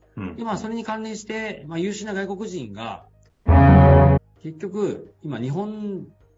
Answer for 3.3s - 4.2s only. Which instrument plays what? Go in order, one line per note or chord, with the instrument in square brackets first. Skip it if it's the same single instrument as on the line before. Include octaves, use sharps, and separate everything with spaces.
[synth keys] E2 [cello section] C#3
[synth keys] F#3
E2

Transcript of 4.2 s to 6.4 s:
結局、今日本